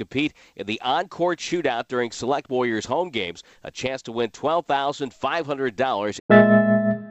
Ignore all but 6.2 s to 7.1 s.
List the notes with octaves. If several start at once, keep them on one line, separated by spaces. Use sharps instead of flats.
A#2 G#3 E5 A6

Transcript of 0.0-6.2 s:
compete in the on-court shootout during select Warriors home games. A chance to win $12,500